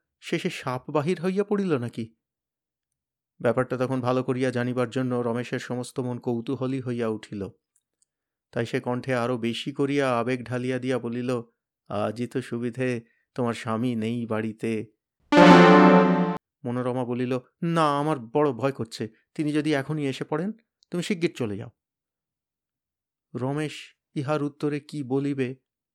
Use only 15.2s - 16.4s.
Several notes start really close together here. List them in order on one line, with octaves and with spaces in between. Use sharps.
D4 F3 F#3 A4 C4